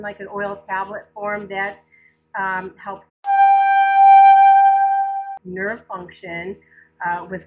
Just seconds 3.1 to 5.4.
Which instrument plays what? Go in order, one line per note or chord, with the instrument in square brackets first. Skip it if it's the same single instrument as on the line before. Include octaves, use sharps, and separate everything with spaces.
[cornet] G5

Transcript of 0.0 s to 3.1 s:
like an oil tablet form that um, helps